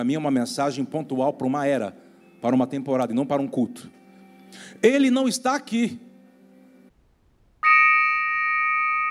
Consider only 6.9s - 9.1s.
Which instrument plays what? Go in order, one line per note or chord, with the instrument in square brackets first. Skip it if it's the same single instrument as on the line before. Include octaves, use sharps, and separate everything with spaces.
[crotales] D#6 A#6 C#7 D7 E7